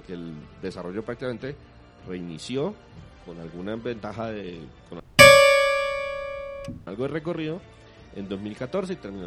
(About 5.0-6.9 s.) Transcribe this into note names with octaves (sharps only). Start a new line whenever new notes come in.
C#5 D5